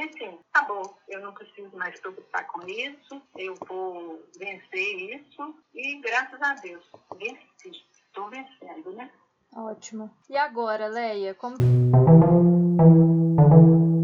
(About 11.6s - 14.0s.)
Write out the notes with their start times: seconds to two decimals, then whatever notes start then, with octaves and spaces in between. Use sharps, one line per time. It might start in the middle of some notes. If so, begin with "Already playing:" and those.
Already playing: B2
11.93 C3
12.07 E3
12.22 F3
12.79 E3
13.38 D3
13.51 E3